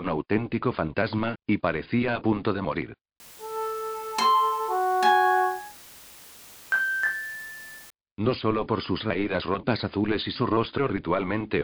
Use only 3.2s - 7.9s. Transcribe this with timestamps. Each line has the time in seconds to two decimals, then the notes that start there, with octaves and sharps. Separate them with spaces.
3.41 A4
4.18 C6
4.69 F#4
5.03 G#5
6.72 G6
7.03 A6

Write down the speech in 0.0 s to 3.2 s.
un auténtico fantasma, y parecía a punto de morir.